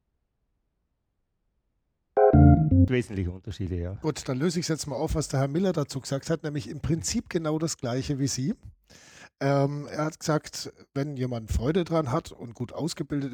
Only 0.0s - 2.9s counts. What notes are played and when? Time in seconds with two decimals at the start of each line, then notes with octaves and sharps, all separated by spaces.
2.17 G#4 C5 E5 F#5 G5
2.33 E2 C#3 A3 D4 F5
2.57 D#3
2.71 F#2 C4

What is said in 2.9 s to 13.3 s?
wesentliche Unterschiede, ja. Gut, dann löse ich es jetzt mal auf, was der Herr Miller dazu gesagt hat, nämlich im Prinzip genau das Gleiche wie Sie. Ähm, er hat gesagt, wenn jemand Freude dran hat und gut ausgebildet